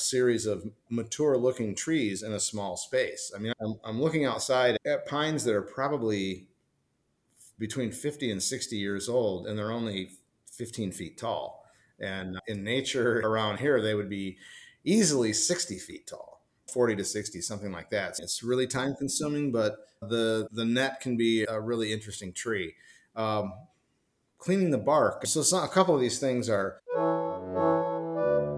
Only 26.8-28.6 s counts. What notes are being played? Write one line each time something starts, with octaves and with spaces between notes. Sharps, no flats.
B4
E3 A4 C#5
F#2
E3 A4 C#5
E3
D2 B4 D5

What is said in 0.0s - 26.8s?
series of mature looking trees in a small space. I mean, I'm, I'm looking outside at pines that are probably between 50 and 60 years old and they're only 15 feet tall and in nature around here, they would be easily 60 feet tall, 40 to 60, something like that. It's really time consuming, but the, the net can be a really interesting tree. Um, cleaning the bark. So some, a couple of these things are